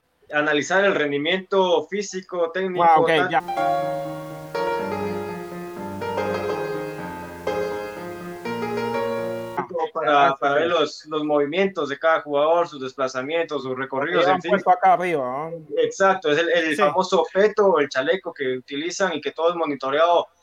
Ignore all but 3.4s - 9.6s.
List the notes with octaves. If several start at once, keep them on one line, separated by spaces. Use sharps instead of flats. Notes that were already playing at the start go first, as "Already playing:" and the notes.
Already playing: F3
G5
D#3 C#5 F5
D#3
D#3
D#3
F3 A#4 C#5
A#4
G2
G#4
F3
F3
F3
G2
G2 A#4
G#4 C5
F3
G#4 C5
D#3 G#4 C5
D#3
F2
F2
G#2 G#4 C5
G#2
F3
F3
A#2 A#4
G#4
A#2
A#4
A#2 A#4 C#5
F3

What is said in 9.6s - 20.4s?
para, para, ver los, los, movimientos de cada jugador, sus desplazamientos, sus recorridos. En fin. acá arriba. Exacto, es el, el famoso peto, el chaleco que utilizan y que todo es monitoreado